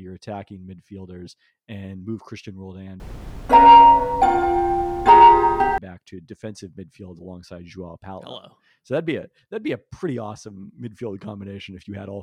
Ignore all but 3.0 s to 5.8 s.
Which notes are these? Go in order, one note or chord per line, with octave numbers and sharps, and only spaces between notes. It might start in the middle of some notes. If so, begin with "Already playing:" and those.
C#4 B4 E5 A#5
F4 G5
F4 G4 G#4 A#5
G4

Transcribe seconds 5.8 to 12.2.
back to defensive midfield alongside Joao Paulo. Hello. So that'd be a that'd be a pretty awesome midfield combination if you had all